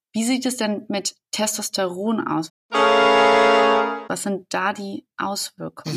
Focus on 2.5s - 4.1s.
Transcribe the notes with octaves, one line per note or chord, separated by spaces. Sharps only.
A3 C#4 G#4 A#4 B4 F5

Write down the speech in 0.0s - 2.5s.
Wie sieht es denn mit Testosteron aus?